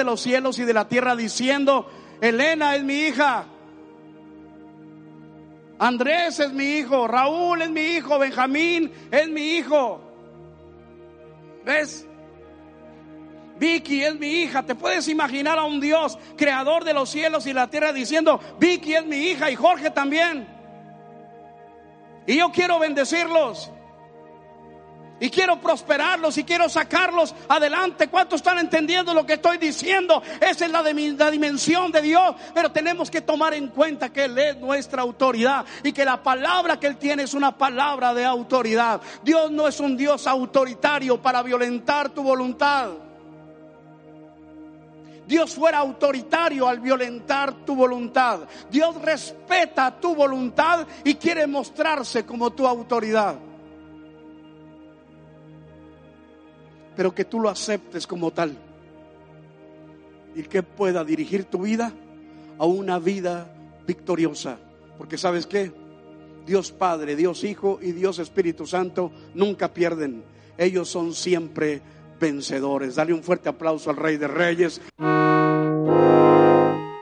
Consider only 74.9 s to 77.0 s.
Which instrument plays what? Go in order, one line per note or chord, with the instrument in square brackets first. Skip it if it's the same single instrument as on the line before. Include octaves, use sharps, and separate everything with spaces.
[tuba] D#3 [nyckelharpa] D#4 F#4
[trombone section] G#2 C4 [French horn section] F4 B4 [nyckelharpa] G#4 A#5